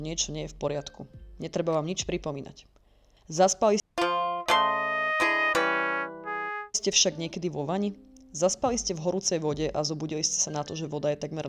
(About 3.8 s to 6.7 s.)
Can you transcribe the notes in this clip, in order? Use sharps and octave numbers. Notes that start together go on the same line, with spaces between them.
F3 F4
C#3 A3 D#5 C6
D3 E4 G#4
E3 G3 C#4 B4
G#4